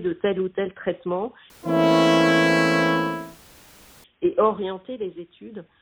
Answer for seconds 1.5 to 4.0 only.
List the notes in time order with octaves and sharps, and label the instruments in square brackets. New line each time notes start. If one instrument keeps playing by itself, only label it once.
[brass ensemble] E3 A3 A#3 C4 C#4 E4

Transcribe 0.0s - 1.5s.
de tel ou tel traitement